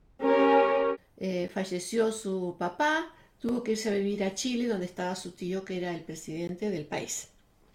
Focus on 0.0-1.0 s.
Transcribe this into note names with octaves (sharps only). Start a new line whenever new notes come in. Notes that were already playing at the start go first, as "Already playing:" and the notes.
C#4 G4 A#4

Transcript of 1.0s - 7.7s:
eh, falleció su papá tuvo que irse a vivir a Chile donde estaba su tío que era el presidente del país.